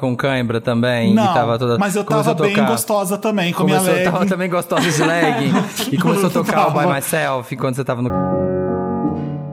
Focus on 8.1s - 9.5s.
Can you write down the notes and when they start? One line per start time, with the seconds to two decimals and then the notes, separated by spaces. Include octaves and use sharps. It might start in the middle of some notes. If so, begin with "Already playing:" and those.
Already playing: F#2 C#3
8.32 F#3
8.68 A#3
9.03 D3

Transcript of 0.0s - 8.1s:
com cãibra também? Não, e tava toda... mas eu começou tava bem gostosa também, com Começou, minha tava legging. também gostosa de legging e começou a tocar o By Tava. Myself quando você tava no